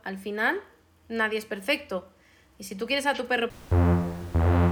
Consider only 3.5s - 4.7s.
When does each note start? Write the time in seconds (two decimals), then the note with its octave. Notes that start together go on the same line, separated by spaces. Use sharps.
3.71 F2
4.35 E2
4.44 F2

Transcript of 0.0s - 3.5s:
al final nadie es perfecto. Y si tú quieres a tu perro